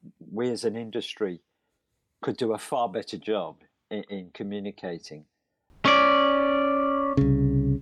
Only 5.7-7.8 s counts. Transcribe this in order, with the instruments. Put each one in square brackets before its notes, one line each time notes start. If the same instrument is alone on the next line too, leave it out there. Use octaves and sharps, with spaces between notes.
[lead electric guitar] C#4 D5
[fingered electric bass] C2 C#3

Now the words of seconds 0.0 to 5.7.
we as an industry could do a far better job in, in communicating.